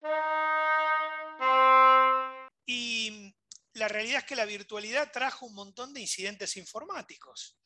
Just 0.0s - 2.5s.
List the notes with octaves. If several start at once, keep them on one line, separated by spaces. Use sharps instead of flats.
D#4
C4